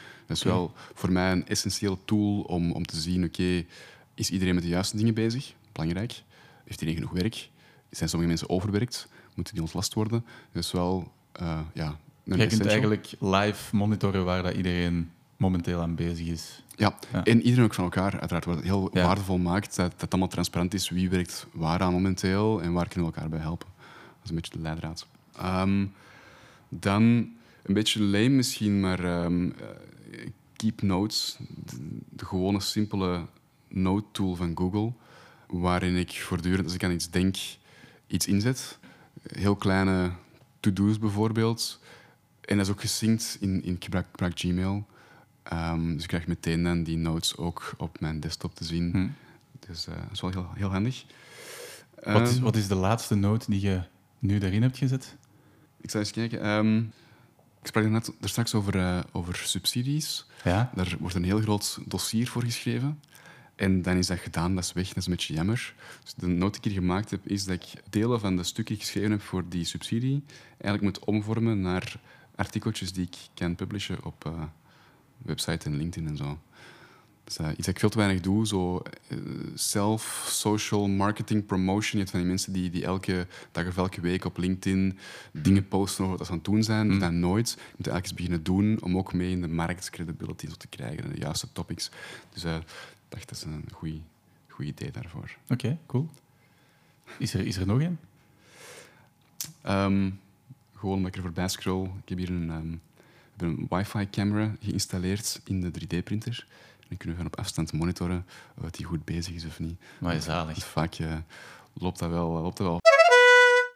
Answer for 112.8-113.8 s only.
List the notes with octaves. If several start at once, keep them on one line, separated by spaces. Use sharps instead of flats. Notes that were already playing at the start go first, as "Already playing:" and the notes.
E5
C#5
E5
F5
B4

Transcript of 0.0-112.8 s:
Dat is wel voor mij een essentiële tool om, om te zien, oké, okay, is iedereen met de juiste dingen bezig? Belangrijk. Heeft iedereen genoeg werk? Zijn sommige mensen overwerkt? Moeten die ontlast worden? Dus wel, ja... Je kunt eigenlijk live monitoren waar dat iedereen momenteel aan bezig is. Ja. en iedereen ook van elkaar, uiteraard, wat het heel waardevol maakt, dat het allemaal transparant is wie werkt waar aan momenteel en waar kunnen we elkaar bij helpen. Dat is een beetje de leidraad. Um, dan een beetje lame misschien, maar um, Keep Notes, de, gewone simpele note tool van Google, waarin ik voortdurend, als ik aan iets denk, iets inzet. Heel kleine to-do's bijvoorbeeld. En dat is ook gesynct in, in gebruik, gebruik Gmail. Um, dus ik krijg meteen dan die notes ook op mijn desktop te zien. Hm. Dus uh, dat is wel heel, heel handig. Wat is, um, wat is de laatste note die je nu daarin hebt gezet? Ik zal eens kijken. Um, ik sprak er net er straks over, uh, over subsidies. Ja? Daar wordt een heel groot dossier voor geschreven. En dan is dat gedaan, dat is weg, dat is een beetje jammer. Dus de noot die ik hier gemaakt heb, is dat ik delen van de stukken geschreven heb voor die subsidie eigenlijk moet omvormen naar artikeltjes die ik kan publishen op, uh, website en LinkedIn en zo. Dus, uh, iets dat ik veel te weinig doe, zo uh, self-social marketing promotion. Je hebt van die mensen die, die elke dag of elke week op LinkedIn dingen posten over wat ze aan het doen zijn. Mm. Dat nooit. Je moet eigenlijk eens beginnen doen om ook mee in de markt credibility te krijgen en de juiste topics. Dus uh, ik dacht, dat is een goed idee daarvoor. Oké, okay, cool. Is er, is er nog een? Um, gewoon omdat ik er voorbij scroll. Ik heb hier een... Um, een wifi-camera geïnstalleerd in de 3D-printer. En dan kunnen we op afstand monitoren of die goed bezig is of niet. Maar is zalig. Dus vaak uh, loopt, dat wel, loopt dat wel